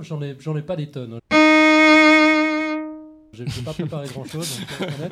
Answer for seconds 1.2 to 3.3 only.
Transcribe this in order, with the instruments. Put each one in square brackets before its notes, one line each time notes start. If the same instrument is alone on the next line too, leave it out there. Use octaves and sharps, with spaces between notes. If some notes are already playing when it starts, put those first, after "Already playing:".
[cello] D#4